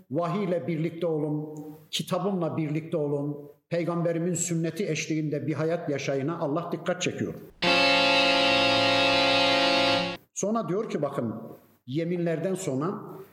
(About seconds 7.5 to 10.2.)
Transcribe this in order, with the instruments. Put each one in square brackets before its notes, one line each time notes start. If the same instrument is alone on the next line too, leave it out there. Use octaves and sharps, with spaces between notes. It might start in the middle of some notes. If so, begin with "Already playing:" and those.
[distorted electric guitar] A2 A4 [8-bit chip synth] F3 C#4